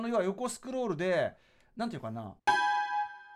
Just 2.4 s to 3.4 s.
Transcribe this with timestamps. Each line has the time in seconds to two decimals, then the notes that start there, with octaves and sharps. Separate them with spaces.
2.47 G#5 B5 G6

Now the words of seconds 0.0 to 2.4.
あの要は横スクロールでなんていうかな？